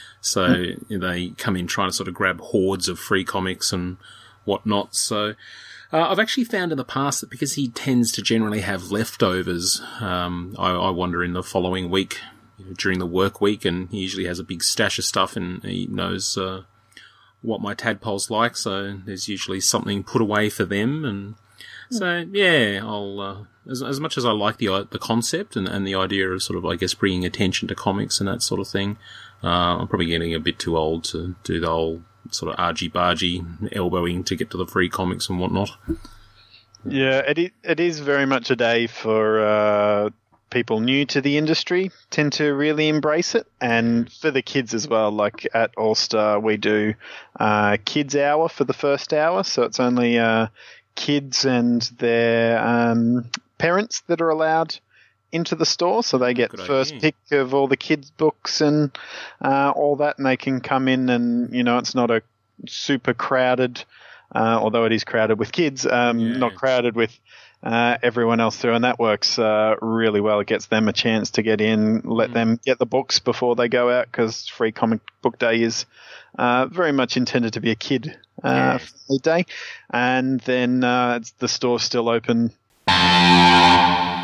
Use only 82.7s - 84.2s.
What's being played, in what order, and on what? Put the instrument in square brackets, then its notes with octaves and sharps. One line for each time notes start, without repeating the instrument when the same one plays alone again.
[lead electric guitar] F2